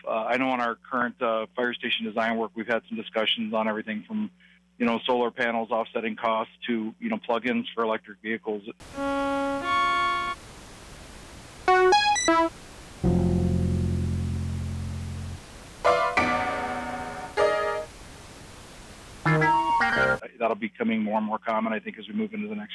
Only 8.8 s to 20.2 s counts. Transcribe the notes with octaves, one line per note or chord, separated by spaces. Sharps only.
C#4
F4 C#6
F#4
G#5
B6
E4
F1 C2 F3 F#3
B4 D5 E5 F5 C6 D6
A1 E2 D6 B6 C#7 D7
G#4 A#4 D5 D#5
D#3 E3 F4
E4 A#5
C#6
A#3 G5 F#6 G6
C2 A#3 C5 F6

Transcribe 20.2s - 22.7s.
That'll be becoming more and more common, I think, as we move into the next